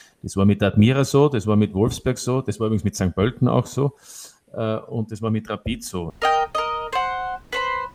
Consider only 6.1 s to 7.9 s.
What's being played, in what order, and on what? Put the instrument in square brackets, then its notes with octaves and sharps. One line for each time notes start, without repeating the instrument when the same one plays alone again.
[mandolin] A#4 D#5 G5
A#4 D#5
C5 F#5
B4 C5 B5